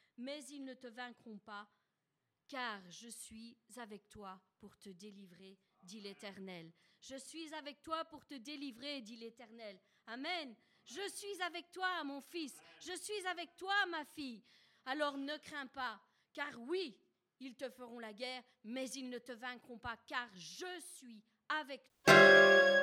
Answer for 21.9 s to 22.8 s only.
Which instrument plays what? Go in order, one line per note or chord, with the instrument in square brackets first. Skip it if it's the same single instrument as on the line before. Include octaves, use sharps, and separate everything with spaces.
[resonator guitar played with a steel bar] G3 [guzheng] F4 C5 E5 [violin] C#5 G#6